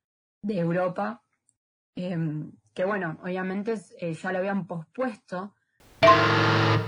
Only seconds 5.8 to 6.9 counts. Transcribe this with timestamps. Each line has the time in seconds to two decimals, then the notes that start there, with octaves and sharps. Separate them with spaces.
6.03 A2 D#3 E5 C6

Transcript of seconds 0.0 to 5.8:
de Europa, em, que bueno, obviamente eh, ya lo habían pospuesto